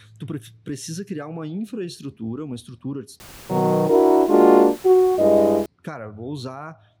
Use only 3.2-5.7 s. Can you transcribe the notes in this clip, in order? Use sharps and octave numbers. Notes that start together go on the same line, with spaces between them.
B2 D#3 F#3
D4 E4 F#4 A#4
G#3 A#3 D4 F4 F#4
F#4
G2 G#3 E4 D#5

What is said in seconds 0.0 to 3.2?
tu pre- precisa criar uma infraestrutura, uma estrutura.